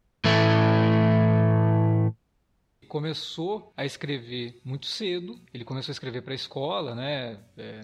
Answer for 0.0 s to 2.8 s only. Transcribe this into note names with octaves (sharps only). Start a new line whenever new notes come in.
A2 E3 A3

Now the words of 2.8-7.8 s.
começou a escrever muito cedo. Ele começou a escrever para a escola, né? É,